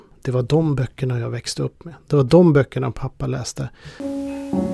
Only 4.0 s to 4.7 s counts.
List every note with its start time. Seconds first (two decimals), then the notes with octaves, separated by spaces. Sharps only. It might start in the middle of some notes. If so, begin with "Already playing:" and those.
Already playing: C#4
4.53 F#3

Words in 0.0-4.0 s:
Det var de böckerna jag växte upp med. Det var de böckerna pappa läste.